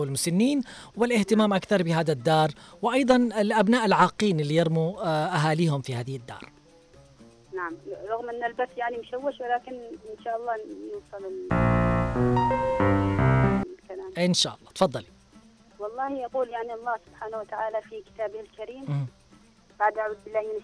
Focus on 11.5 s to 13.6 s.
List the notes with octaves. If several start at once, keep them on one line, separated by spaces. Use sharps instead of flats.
A#1
B2
A#5
C5
G2
C2
G3